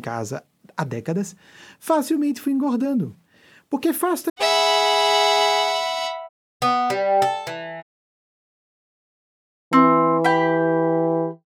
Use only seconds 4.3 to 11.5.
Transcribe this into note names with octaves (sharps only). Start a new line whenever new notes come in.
G#4 E5 F#5 B5
B3
G3
A4
E3
E3 C4
G4 B5